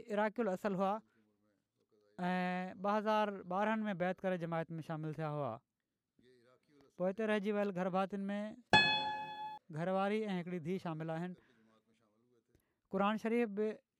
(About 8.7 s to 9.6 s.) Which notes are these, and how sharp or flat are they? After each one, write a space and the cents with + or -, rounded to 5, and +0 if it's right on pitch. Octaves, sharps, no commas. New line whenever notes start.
G#5 +45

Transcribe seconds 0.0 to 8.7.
इराक़ुल असल हुआ ऐं ॿ हज़ार ॿारहनि में बैत करे जमायत में शामिलु थिया हुआ पोइ हिते रहिजी वियल गरभातियुनि में